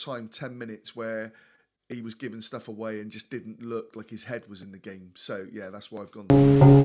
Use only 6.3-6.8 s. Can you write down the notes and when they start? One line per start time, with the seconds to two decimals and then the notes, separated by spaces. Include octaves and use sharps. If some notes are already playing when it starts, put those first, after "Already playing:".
Already playing: C#3
6.62 C#3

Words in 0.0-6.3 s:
time, 10 minutes, where he was giving stuff away and just didn't look like his head was in the game. So, yeah, that's why I've gone